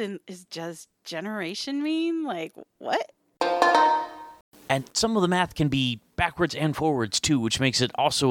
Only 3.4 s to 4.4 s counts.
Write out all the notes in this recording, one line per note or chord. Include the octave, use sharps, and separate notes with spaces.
F3
F4
D#4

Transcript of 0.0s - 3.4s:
in, is does generation mean? Like what?"